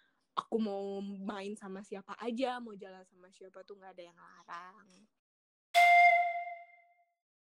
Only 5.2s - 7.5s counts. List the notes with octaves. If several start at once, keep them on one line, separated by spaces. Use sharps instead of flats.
F5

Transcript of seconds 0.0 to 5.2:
aku mau main sama siapa aja mau jalan sama siapa tuh nggak ada yang larang.